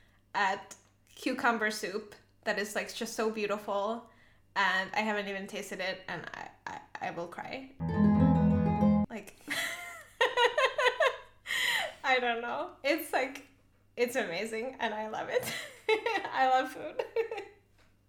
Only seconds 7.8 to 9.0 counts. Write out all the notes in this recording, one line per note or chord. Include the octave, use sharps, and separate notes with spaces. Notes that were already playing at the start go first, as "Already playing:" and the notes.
Already playing: E2
A4
G#3
G#4
E2
C4
G#3 B3
E2 B3
G#4
G#3
C5